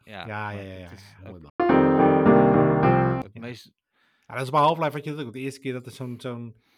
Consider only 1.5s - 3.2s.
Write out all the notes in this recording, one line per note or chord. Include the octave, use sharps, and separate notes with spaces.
F4
F2 D#3 G3 C4 D#4
F2 D#3 G3
C2 C3 D#3 G3 A#3 D4
C2 C3 D#3 G3
C2 C3 F3 C4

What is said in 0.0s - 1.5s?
Ja, Ja, ja, ja, ja. Het is Mooi, ook man.